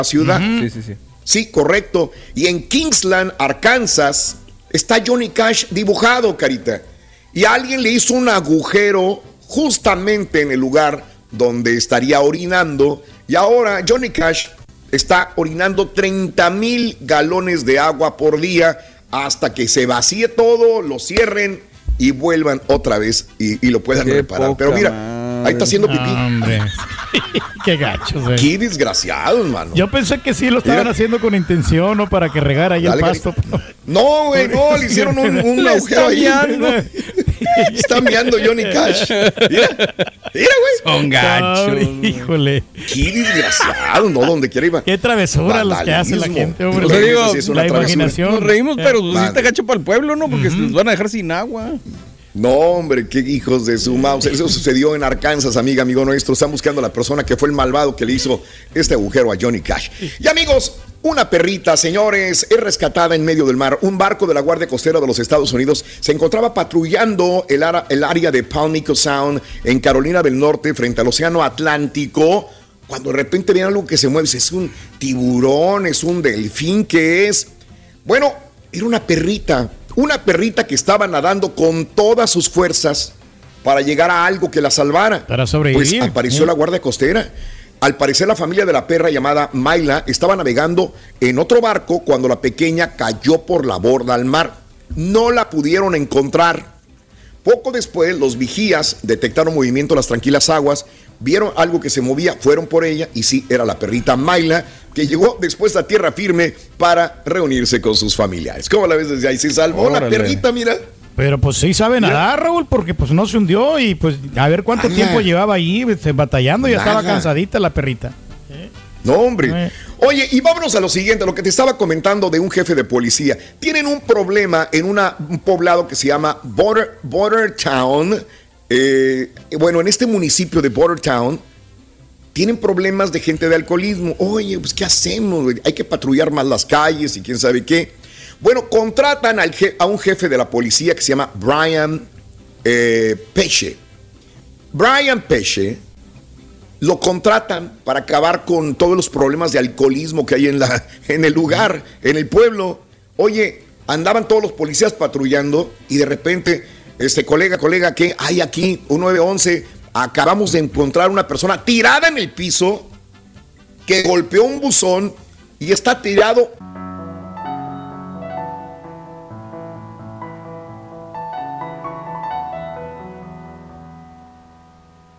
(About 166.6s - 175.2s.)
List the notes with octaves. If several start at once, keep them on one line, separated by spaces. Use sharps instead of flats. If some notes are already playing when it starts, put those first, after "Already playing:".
Already playing: F#2
F#2
E3
F#2
A5
C#3 F#5
F#2
F#2
E3
E5
F#5
E3 A5
E3
E3
E3
A2
E3
A2
A2
E3 B5
E3
A2
E3
E3 A5
F#5
C#3 A5
E3 B5
E3 C#6
E3 A5
B5
A5
E2 F#5
E2 E5
E2 B4
F#3
E2
E2
E2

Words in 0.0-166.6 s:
la ciudad. Sí, sí, sí. Sí, correcto. Y en Kingsland, Arkansas, está Johnny Cash dibujado, Carita. Y alguien le hizo un agujero justamente en el lugar donde estaría orinando. Y ahora Johnny Cash está orinando 30 mil galones de agua por día hasta que se vacíe todo, lo cierren y vuelvan otra vez y, lo puedan reparar. Pero mira, ahí está haciendo pipí. Hombre. Qué gacho, Qué desgraciado, hermano. Yo pensé que sí lo estaban haciendo con intención, ¿no? Para que regara ahí el pasto. No, güey, no, le hicieron un, un agujero ahí. Está mirando Johnny Cash. Mira, mira, güey. Son gachos. híjole. Qué desgraciado, ¿no? Donde quiera iba. Qué travesura los que hace la gente, hombre. la imaginación. Nos reímos, pero pues, está gacho para el pueblo, ¿no? Porque nos van a dejar sin agua. No, hombre, qué hijos de su mouse. Eso sucedió en Arkansas, amiga, amigo nuestro. Están buscando a la persona que fue el malvado que le hizo este agujero a Johnny Cash. Y amigos, una perrita, señores, es rescatada en medio del mar. Un barco de la Guardia Costera de los Estados Unidos se encontraba patrullando el, el área de Palmico Sound en Carolina del Norte frente al Océano Atlántico. Cuando de repente viene algo que se mueve, es un tiburón, es un delfín, ¿qué es? Bueno, era una perrita una perrita que estaba nadando con todas sus fuerzas para llegar a algo que la salvara. Para sobrevivir. Pues apareció la guardia costera. Al parecer la familia de la perra llamada Maila estaba navegando en otro barco cuando la pequeña cayó por la borda al mar. No la pudieron encontrar. Poco después, los vigías detectaron movimiento en las tranquilas aguas, vieron algo que se movía, fueron por ella y sí, era la perrita Maila que llegó después a tierra firme para reunirse con sus familiares. ¿Cómo la ves desde ahí? Se salvó la perrita, mira. Pero pues sí sabe nadar, Raúl, porque pues no se hundió y pues a ver cuánto tiempo llevaba ahí este, batallando y estaba cansadita la perrita. No, hombre. Eh. Oye, y vámonos a lo siguiente, lo que te estaba comentando de un jefe de policía. Tienen un problema en una, un poblado que se llama Border, Border Town. Eh, bueno, en este municipio de Border Town tienen problemas de gente de alcoholismo. Oye, pues ¿qué hacemos? Hay que patrullar más las calles y quién sabe qué. Bueno, contratan a un jefe de la policía que se llama Brian eh, Peche. Brian Peche lo contratan para acabar con todos los problemas de alcoholismo que hay en, la, en el lugar, en el pueblo. Oye, andaban todos los policías patrullando y de repente, este colega, colega, ¿qué hay aquí? Un 911 acabamos de encontrar una persona tirada en el piso que golpeó un buzón y está tirado